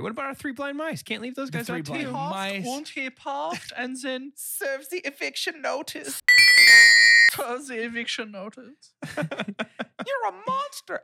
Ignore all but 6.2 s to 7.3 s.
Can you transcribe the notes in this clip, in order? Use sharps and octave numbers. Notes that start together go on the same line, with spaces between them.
B6
D7
B6
C7
A#6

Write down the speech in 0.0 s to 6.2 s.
What about our three blind mice? Can't leave those The guys three out blind too. mice. Und he puffed and then Serves the eviction notice.